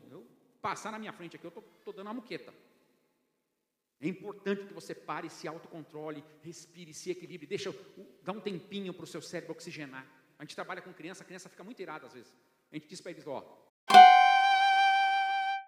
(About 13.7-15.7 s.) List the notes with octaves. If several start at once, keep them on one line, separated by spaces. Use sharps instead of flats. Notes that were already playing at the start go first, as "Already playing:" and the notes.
F#5 G5 C6